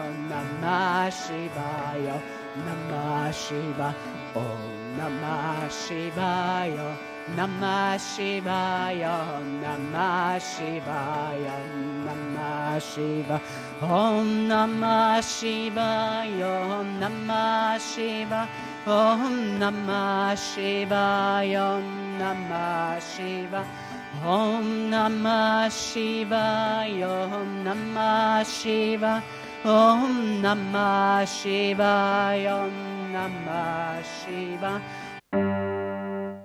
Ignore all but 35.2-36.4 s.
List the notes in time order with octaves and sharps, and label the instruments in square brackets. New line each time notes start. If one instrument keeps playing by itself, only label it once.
[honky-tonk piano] G2